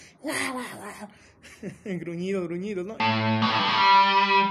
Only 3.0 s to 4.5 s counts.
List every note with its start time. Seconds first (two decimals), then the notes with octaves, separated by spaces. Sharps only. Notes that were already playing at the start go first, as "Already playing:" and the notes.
Already playing: A2
3.42 B2
3.50 A2
3.59 G2
3.68 A2
3.76 G3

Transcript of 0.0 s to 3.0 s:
guau, guau, guau. gruñidos, gruñidos, ¿no?